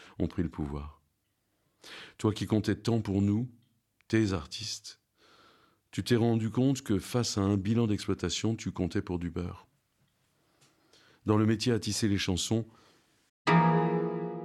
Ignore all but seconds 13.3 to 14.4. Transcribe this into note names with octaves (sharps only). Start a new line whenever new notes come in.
E3 F3 A#3 G#4 B5